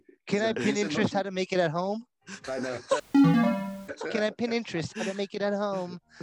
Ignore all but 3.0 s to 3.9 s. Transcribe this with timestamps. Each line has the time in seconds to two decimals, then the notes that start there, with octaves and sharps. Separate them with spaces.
3.14 C#4
3.24 E3
3.34 A#3
3.43 G3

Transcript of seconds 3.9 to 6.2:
Can I Pinterest how to make it at home?